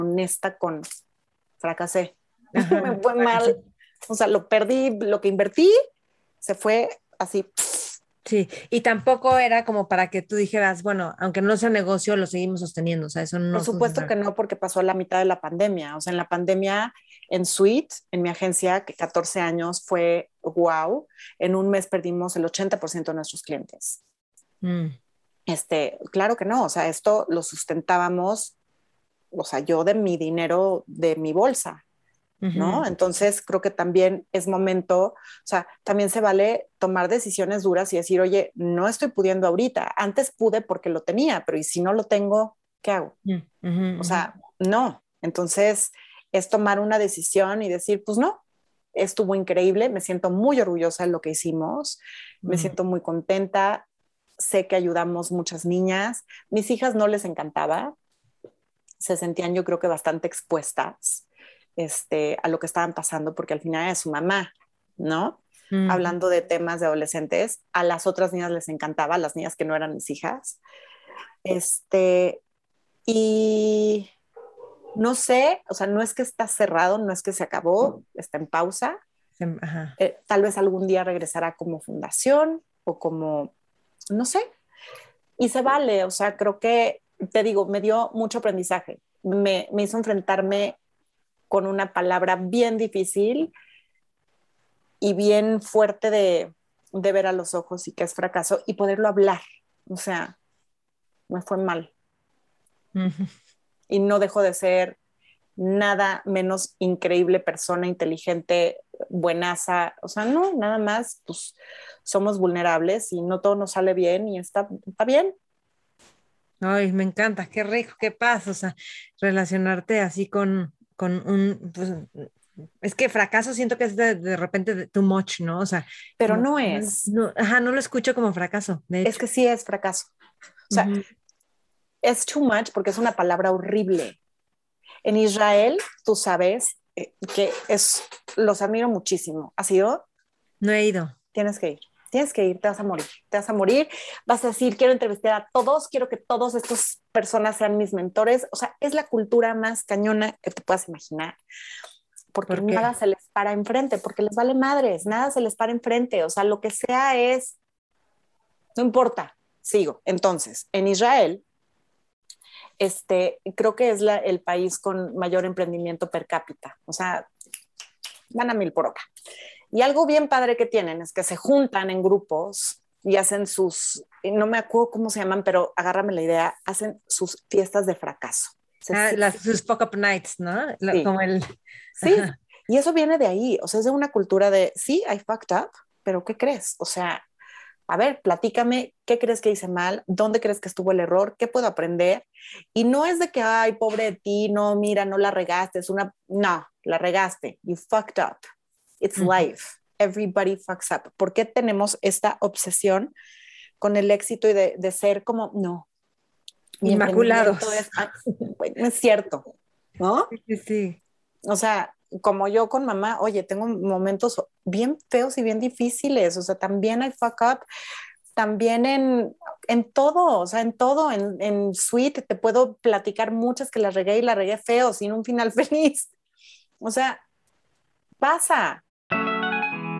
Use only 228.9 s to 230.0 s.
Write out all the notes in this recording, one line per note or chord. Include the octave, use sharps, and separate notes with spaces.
F#3 A3 C#4 E5
E5
F#5
G#5
G#5
E3 G#3 B3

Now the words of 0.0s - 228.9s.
honesta con fracasé, me fue mal, o sea, lo perdí, lo que invertí se fue así Sí, y tampoco era como para que tú dijeras, bueno, aunque no sea negocio, lo seguimos sosteniendo, o sea, eso no. Por supuesto que no, porque pasó la mitad de la pandemia, o sea, en la pandemia, en Suite, en mi agencia, que 14 años fue wow, en un mes perdimos el 80% de nuestros clientes. Mm. Este, claro que no, o sea, esto lo sustentábamos, o sea, yo de mi dinero, de mi bolsa, ¿no? Entonces creo que también es momento, o sea, también se vale tomar decisiones duras y decir, oye, no estoy pudiendo ahorita, antes pude porque lo tenía, pero ¿y si no lo tengo, qué hago? Mm, o sea, no. Entonces es tomar una decisión y decir, pues no, estuvo increíble, me siento muy orgullosa de lo que hicimos, me siento muy contenta, sé que ayudamos muchas niñas, mis hijas no les encantaba, se sentían yo creo que bastante expuestas este, a lo que estaban pasando, porque al final era su mamá, ¿no? Hablando de temas de adolescentes, a las otras niñas les encantaba, las niñas que no eran mis hijas. Este, y no sé, o sea, no es que está cerrado, no es que se acabó, está en pausa. Eh, tal vez algún día regresará como fundación o como, no sé. Y se vale, o sea, creo que, te digo, me dio mucho aprendizaje. Me, me hizo enfrentarme con una palabra bien difícil y bien fuerte de, ver a los ojos y que es fracaso y poderlo hablar. O sea, me fue mal. Y no dejo de ser nada menos increíble persona, inteligente, buenaza. O sea, no, nada más, pues somos vulnerables y no todo nos sale bien y está, está bien. Ay, me encanta, qué rico, qué pasa, o sea, relacionarte así con, con un, pues, es que fracaso siento que es de, repente too much, ¿no? O sea, pero no, es. No, ajá, no lo escucho como fracaso. es que sí es fracaso. O sea, es too much porque es una palabra horrible. En Israel, tú sabes eh, que es, los admiro muchísimo. ¿Has ido? No he ido. Tienes que ir tienes que ir, te vas a morir, te vas a morir, vas a decir, quiero entrevistar a todos, quiero que todas estas personas sean mis mentores, o sea, es la cultura más cañona que te puedas imaginar, porque nada se les para enfrente, porque les vale madres, nada se les para enfrente, o sea, lo que sea es, no importa, sigo. Entonces, en Israel, este, creo que es la, el país con mayor emprendimiento per cápita, o sea, van a mil por hora. Y algo bien padre que tienen es que se juntan en grupos y hacen sus, no me acuerdo cómo se llaman, pero agárrame la idea, hacen sus fiestas de fracaso. Ah, las, sus fuck-up nights, ¿no? Sí. Como el... sí, y eso viene de ahí, o sea, es de una cultura de, sí, I fucked up, pero ¿qué crees? O sea, a ver, platícame, ¿qué crees que hice mal? ¿Dónde crees que estuvo el error? ¿Qué puedo aprender? Y no es de que, ay, pobre de ti, no, mira, no la regaste, es una, no, la regaste, you fucked up. It's life. Everybody fucks up. ¿Por qué tenemos esta obsesión con el éxito y de, ser como, no? Inmaculados. Es, ah, es cierto, ¿no? Sí, sí. O sea, como yo con mamá, oye, tengo momentos bien feos y bien difíciles, o sea, también hay fuck up, también en, en todo, o sea, en todo, en, en suite, te puedo platicar muchas que las regué y la regué feo, sin un final feliz. O sea, pasa,